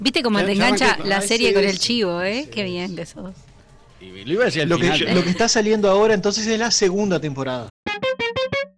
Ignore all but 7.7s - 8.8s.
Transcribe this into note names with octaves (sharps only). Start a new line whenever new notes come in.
G#4
C5
A#4
C5
C#5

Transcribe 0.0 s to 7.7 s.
¿Viste cómo te engancha la Ay, serie sí, con el chivo, eh? Qué bien que sos. Lo iba a decir al Lo que, final. lo que está saliendo ahora entonces es la segunda temporada.